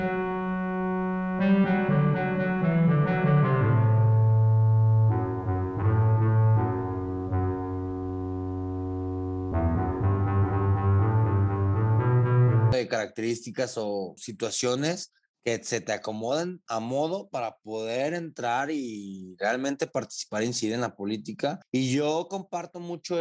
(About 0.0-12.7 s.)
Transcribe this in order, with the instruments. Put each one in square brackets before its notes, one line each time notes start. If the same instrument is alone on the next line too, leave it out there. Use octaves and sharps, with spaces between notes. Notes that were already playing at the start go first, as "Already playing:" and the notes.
Already playing: [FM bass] F#3
G3
F#3
D3
F#3
F#3
E3
D3
F#3
D3
C3
A2
F#2
F#2
G2
A2
A2
F#2
F#2
E2
F#2
G2
G2
F#2
G2
G2
A2
G2
G2
A2
B2
B2
A2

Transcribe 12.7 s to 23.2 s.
de características o situaciones que se te acomoden a modo para poder entrar y realmente participar, incidir en la política. Y yo comparto mucho